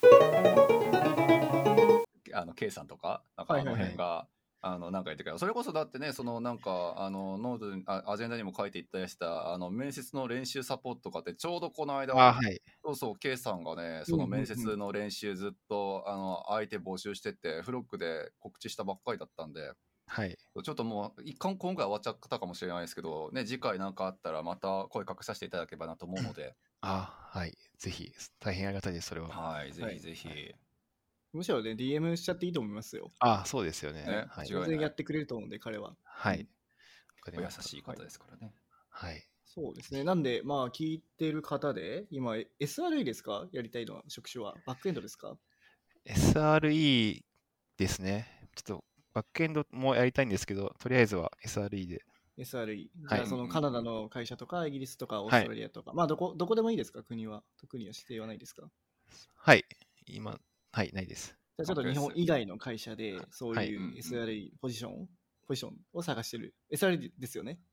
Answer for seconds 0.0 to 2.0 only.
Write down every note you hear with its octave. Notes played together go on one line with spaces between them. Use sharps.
B4
C#5
D#3 D#5
E5
F#3
D#5
D#2 C#5
D#2 A#4
G#4
D#2
F#4
D#3 D#4
C#3 E4
E4
C#3
D#4
C#3 E4
G#3 G#4
A#4
G#3
A#4